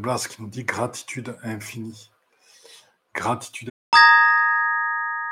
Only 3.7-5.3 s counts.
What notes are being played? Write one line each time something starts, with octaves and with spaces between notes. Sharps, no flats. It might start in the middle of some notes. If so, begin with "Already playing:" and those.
A#5 D#6 G#6 A#6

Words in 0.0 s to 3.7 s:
Blas qui nous dit gratitude infinie. Gratitude